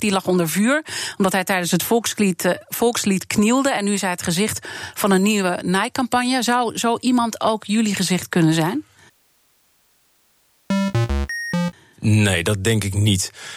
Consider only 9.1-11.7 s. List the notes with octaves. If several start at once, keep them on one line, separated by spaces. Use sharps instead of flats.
G3
A#2
C#2
A#6
F3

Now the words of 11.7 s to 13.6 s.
Nee, dat denk ik niet.